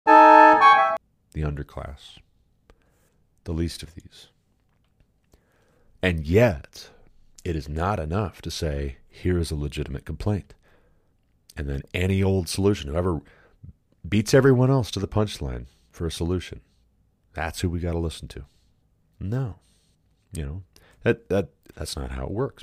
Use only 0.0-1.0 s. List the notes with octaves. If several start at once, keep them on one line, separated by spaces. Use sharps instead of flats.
D#4 A4 G#5 A5
G5 G#5 C#6
E5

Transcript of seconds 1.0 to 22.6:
the underclass, the least of these. And yet, it is not enough to say, here is a legitimate complaint. And then any old solution, whoever beats everyone else to the punchline for a solution, that's who we got to listen to. No. You know, that, that, that's not how it works.